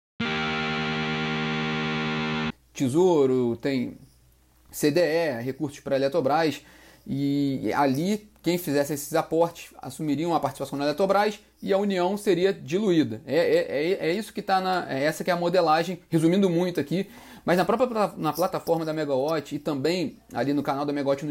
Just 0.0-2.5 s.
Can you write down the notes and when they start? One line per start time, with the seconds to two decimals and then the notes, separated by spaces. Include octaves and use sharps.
0.21 A#3 G4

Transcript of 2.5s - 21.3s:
Tesouro, tem CDE, recursos para a Eletrobras, e ali quem fizesse esses aportes assumiria uma participação na Eletrobras e a União seria diluída. É, é, é, é isso que está na. É essa que é a modelagem, resumindo muito aqui. Mas na própria na plataforma da Megawatt e também ali no canal da Megawatt no